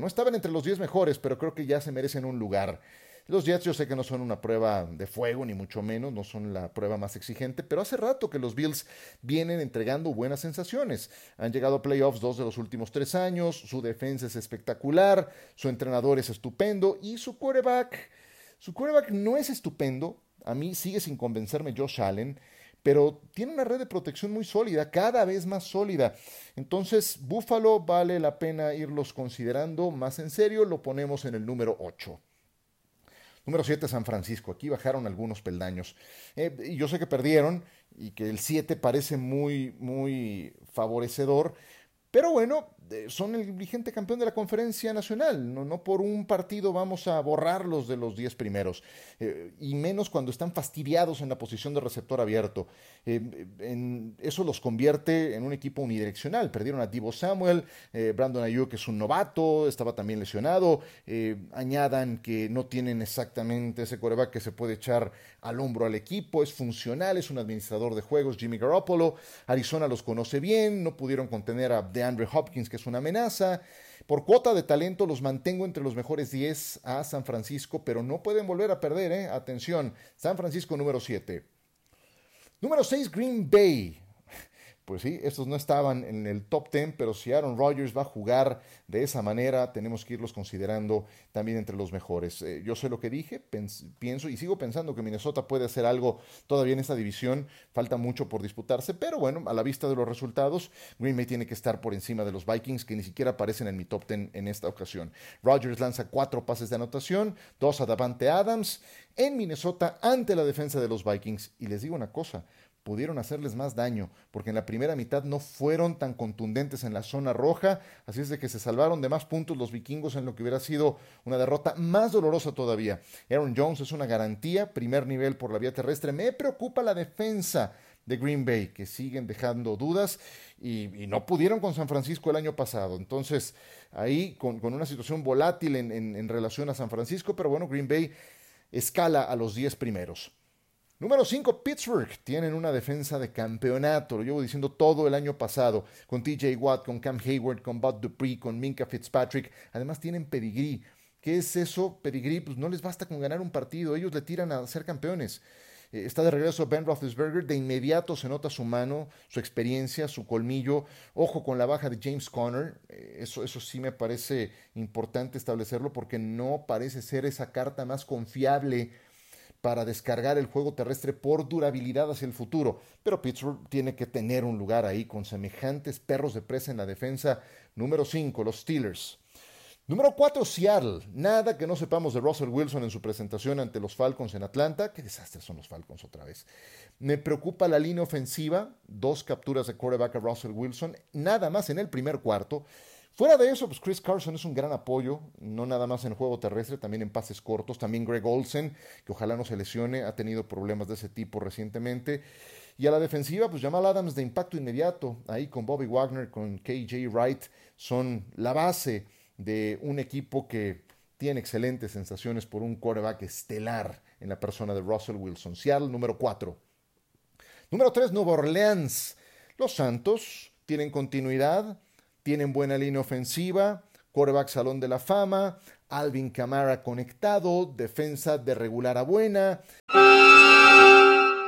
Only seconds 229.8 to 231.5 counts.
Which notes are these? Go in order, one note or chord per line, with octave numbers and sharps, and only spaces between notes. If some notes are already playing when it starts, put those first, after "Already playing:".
C#4 G4 E6 F6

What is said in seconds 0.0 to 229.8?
No estaban entre los 10 mejores, pero creo que ya se merecen un lugar. Los Jets yo sé que no son una prueba de fuego, ni mucho menos, no son la prueba más exigente, pero hace rato que los Bills vienen entregando buenas sensaciones. Han llegado a playoffs dos de los últimos tres años, su defensa es espectacular, su entrenador es estupendo y su quarterback, su quarterback no es estupendo, a mí sigue sin convencerme Josh Allen, pero tiene una red de protección muy sólida, cada vez más sólida. Entonces, Buffalo vale la pena irlos considerando más en serio, lo ponemos en el número 8. Número 7, San Francisco. Aquí bajaron algunos peldaños. Eh, yo sé que perdieron y que el 7 parece muy, muy favorecedor, pero bueno, son el vigente campeón de la conferencia nacional. No, por un partido vamos a borrarlos de los 10 primeros. Eh, y menos cuando están fastidiados en la posición de receptor abierto. Eh, eso los convierte en un equipo unidireccional. Perdieron a Divo Samuel, eh, Brandon Ayuk es un novato, estaba también lesionado. añadan que no tienen exactamente ese coreback que se puede echar al hombro al equipo. Es funcional, es un administrador de juegos, Jimmy Garoppolo. Arizona los conoce bien, no pudieron contener a Andre Hopkins, que es una amenaza. Por cuota de talento los mantengo entre los mejores 10 a San Francisco, pero no pueden volver a perder, ¿eh? Atención, San Francisco número 7. Número 6, Green Bay. Pues sí, estos no estaban en el top 10, pero si Aaron Rodgers va a jugar de esa manera, tenemos que irlos considerando también entre los mejores. Eh, yo sé lo que dije, pienso y sigo pensando que Minnesota puede hacer algo todavía en esta división. Falta mucho por disputarse, pero bueno, a la vista de los resultados, Green Bay tiene que estar por encima de los Vikings, que ni siquiera aparecen en mi top 10 en esta ocasión. Rodgers lanza cuatro pases de anotación, dos a Davante Adams en Minnesota ante la defensa de los Vikings. Y les digo una cosa, pudieron hacerles más daño, porque en la primera mitad no fueron tan contundentes en la zona roja, así es de que se salvaron de más puntos los vikingos en lo que hubiera sido una derrota más dolorosa todavía. Aaron Jones es una garantía, primer nivel por la vía terrestre. Me preocupa la defensa de Green Bay, que siguen dejando dudas y, no pudieron con San Francisco el año pasado. Entonces, ahí con, una situación volátil en relación a San Francisco, pero bueno, Green Bay escala a los 10 primeros. Número 5, Pittsburgh. Tienen una defensa de campeonato. Lo llevo diciendo todo el año pasado. Con TJ Watt, con Cam Hayward, con Bud Dupree, con Minka Fitzpatrick. Además tienen pedigrí. ¿Qué es eso? Pedigrí, pues no les basta con ganar un partido. Ellos le tiran a ser campeones. Eh, está de regreso Ben Roethlisberger. De inmediato se nota su mano, su experiencia, su colmillo. Ojo con la baja de James Conner. Eh, eso, eso sí me parece importante establecerlo porque no parece ser esa carta más confiable para descargar el juego terrestre por durabilidad hacia el futuro. Pero Pittsburgh tiene que tener un lugar ahí con semejantes perros de presa en la defensa. Número 5, los Steelers. Número 4, Seattle. Nada que no sepamos de Russell Wilson en su presentación ante los Falcons en Atlanta. Qué desastre son los Falcons otra vez. Me preocupa la línea ofensiva. Dos capturas de quarterback a Russell Wilson. Nada más en el primer cuarto. Fuera de eso, pues Chris Carson es un gran apoyo, no nada más en juego terrestre, también en pases cortos. También Greg Olsen, que ojalá no se lesione, ha tenido problemas de ese tipo recientemente. Y a la defensiva, pues Jamal Adams de impacto inmediato, ahí con Bobby Wagner, con KJ Wright, son la base de un equipo que tiene excelentes sensaciones por un quarterback estelar en la persona de Russell Wilson. Seattle, número 4. Número 3, Nueva Orleans. Los Santos tienen continuidad tienen buena línea ofensiva, quarterback salón de la fama, Alvin Kamara conectado, defensa de regular a buena,